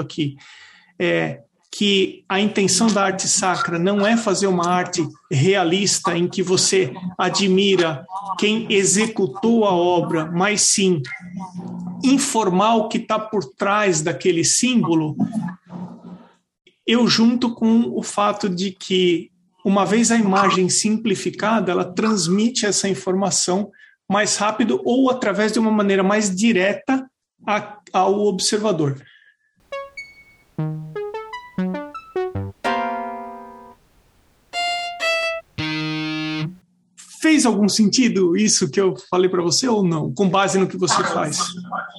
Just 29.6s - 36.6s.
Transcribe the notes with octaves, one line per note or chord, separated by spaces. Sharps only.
C#5
C#7
D#3
G#4
A4
B5
F#3
D4
E6
F#4
G2
A#3 B3 G4 C5 F5
F5
E5
D#3 D#4